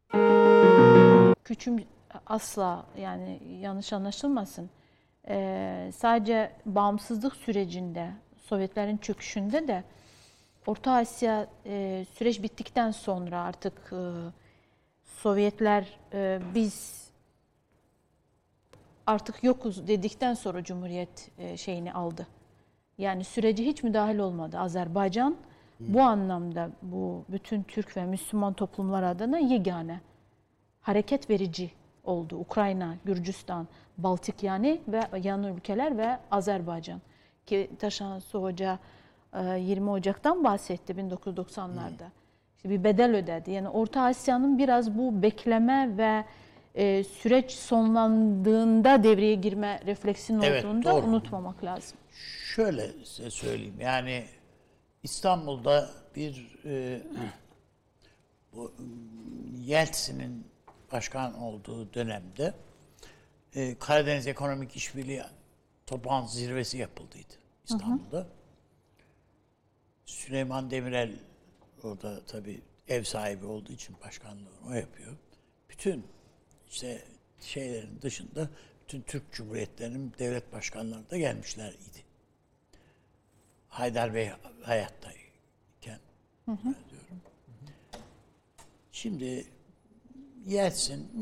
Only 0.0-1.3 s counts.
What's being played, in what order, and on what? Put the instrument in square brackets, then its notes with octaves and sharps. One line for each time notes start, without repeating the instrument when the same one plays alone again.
[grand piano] G#3 [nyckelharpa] A#4
[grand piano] G#3
G#3
F#3
B2
F#3
A#2